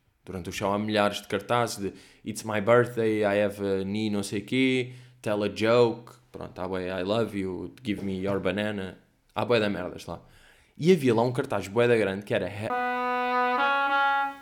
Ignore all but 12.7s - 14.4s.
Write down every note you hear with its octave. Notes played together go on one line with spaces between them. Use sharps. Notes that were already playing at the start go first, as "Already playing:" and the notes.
Already playing: B3
C#4
C#4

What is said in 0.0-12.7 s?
Durante o show há milhares de cartazes de It's my birthday, I have a knee não sei quê, tell a joke, pronto, há boé I love you, give me your banana, há boé da merdas lá. E havia lá um cartaz boé da grande que era